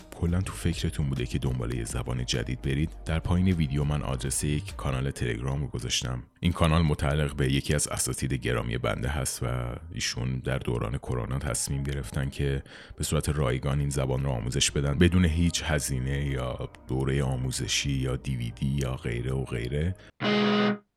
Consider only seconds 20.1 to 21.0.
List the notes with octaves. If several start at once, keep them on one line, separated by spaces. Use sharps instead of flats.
B1 G#3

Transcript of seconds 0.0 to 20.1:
کلا تو فکرتون بوده که دنبال یه زبان جدید برید؟ در پایین ویدیو من آدرس یک کانال تلگرام رو گذاشتم. این کانال متعلق به یکی از اساتید گرامی بنده هست و ایشون در دوران کرونا تصمیم گرفتن که به صورت رایگان این زبان رو آموزش بدن. بدون هیچ هزینه یا دوره آموزشی یا دیویدی یا غیره و غیره.